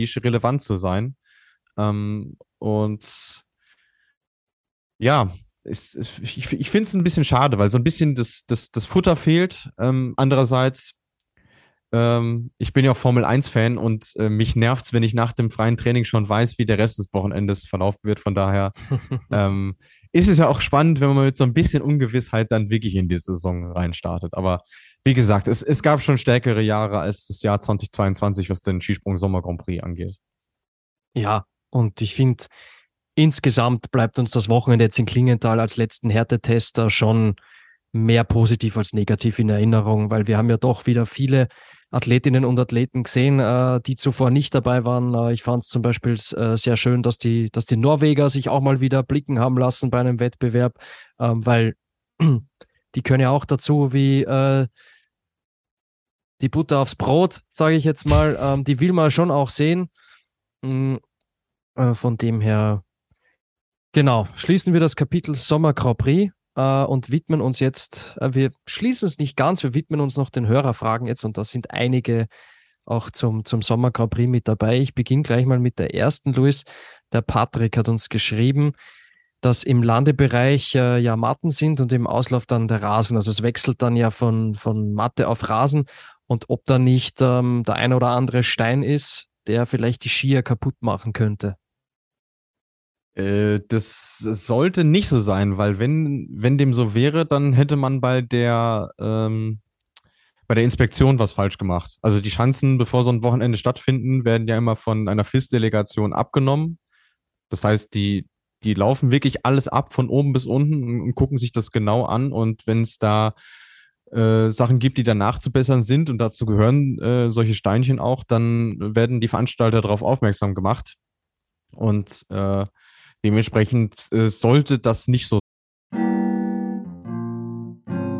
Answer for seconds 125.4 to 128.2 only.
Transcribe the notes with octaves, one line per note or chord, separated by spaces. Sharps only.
G3 A#3 B3 E4 G4
F2
A#2 F3
G#2 C3 F3 C#4